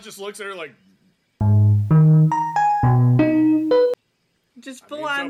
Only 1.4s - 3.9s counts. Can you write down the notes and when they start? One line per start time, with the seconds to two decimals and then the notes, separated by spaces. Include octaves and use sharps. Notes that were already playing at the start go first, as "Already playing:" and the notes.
1.41 G#2
1.91 D#3
2.32 A#5
2.56 G#5
2.83 B2
3.19 D#4
3.71 B4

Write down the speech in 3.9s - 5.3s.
just I full on